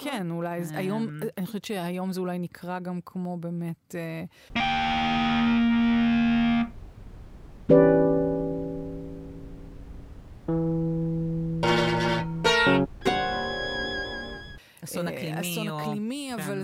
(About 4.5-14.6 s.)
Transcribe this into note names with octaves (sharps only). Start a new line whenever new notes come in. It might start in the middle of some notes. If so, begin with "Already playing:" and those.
A#3 G5
E3 C#4 G4 B4 D5
E3
A2
A3 A#4
C#3 F#3 C#4
A#2 D3 G3 C5 C#5 F#5 G#6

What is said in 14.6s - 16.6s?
אסון אקלימי. אסון אקלימי, או... אבל כן.